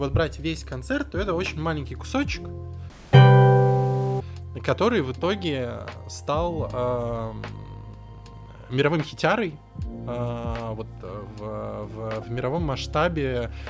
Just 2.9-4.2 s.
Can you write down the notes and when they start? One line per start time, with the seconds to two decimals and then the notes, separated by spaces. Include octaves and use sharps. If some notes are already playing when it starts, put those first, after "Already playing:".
3.13 C3 G3 B4 G5 B5